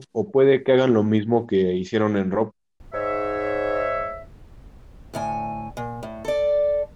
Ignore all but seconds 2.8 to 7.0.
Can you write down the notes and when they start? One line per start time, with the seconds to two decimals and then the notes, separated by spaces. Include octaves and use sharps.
2.93 G#2 C#5 E5
5.14 D2 A2 G#5
5.77 A#2
6.03 A2
6.25 A4 D5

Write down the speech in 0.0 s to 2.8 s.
O puede que hagan lo mismo que hicieron en Rob,